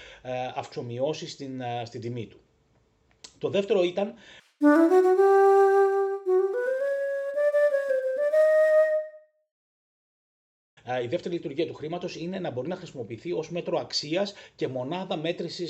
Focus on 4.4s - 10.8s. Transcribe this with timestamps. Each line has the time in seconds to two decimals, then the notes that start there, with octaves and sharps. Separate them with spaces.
4.61 D4
4.76 E4
4.89 F#4
5.03 F#4
5.16 G4
6.26 F#4
6.39 G4
6.54 B4
6.67 C5
6.80 C#5
7.35 D5
7.53 D5
7.71 C#5
7.90 C5
8.03 C5
8.18 D5
8.32 D#5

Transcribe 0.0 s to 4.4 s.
ε, αυξομοιώσεις στην, στην τιμή του. Το δεύτερο ήταν,